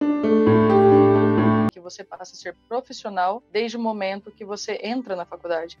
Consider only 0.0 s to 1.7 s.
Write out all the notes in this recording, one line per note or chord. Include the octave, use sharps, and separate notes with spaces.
D4
A3
A2
G4
D4
A3
A2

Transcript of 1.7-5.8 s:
que você passa a ser profissional desde o momento que você entra na faculdade.